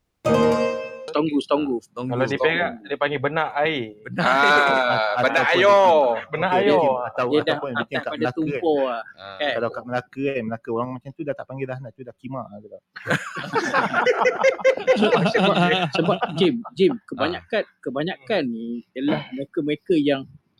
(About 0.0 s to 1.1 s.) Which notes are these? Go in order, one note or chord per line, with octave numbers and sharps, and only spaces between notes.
D#2 D#3 A#3 D#5
C5
A#4
C5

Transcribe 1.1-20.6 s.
stonggu, stonggu. Tonggu. Kalau di Perak dia panggil benak air. Benar. Ah, benak Ataupun ayo. Benak air. Atau, Dia dah ataupun bikin kat Melaka kan. tumpur lah. Ah. Kan? Kalau kat Melaka kan, Melaka orang macam tu dah tak panggil dah nak tu dah kimak lah. Sebab sebab Jim, Jim kebanyakan kebanyakan ni ialah mereka-mereka yang